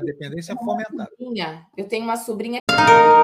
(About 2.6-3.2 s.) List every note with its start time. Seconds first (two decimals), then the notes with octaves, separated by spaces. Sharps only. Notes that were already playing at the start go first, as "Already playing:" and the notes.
2.69 F5
2.78 D#4
2.87 A#4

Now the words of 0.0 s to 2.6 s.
dependência é fomentada. Sobrinha, eu tenho uma sobrinha